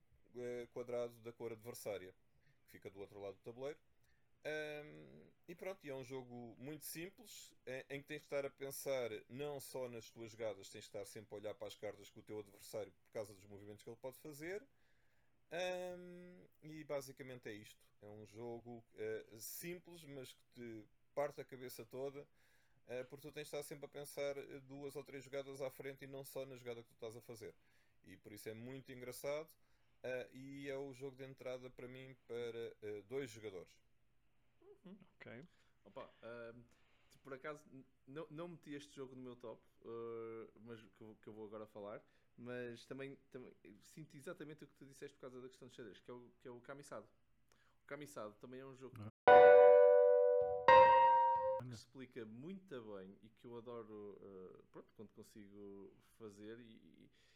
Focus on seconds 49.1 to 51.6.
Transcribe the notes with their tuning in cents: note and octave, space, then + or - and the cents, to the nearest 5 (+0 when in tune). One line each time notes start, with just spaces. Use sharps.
B4 +0 D5 +0 F#5 -5
C5 +5 A#5 +15